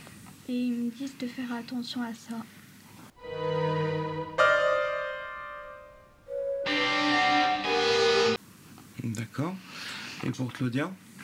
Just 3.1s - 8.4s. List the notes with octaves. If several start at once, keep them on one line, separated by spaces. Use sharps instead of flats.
G2 D#3 D#4 A#4 B4 B5
C5 D5 D#5 F6
B4 C#5
G3 C4 D4 G4
F#5
A2 B3 G4 A#4 G#5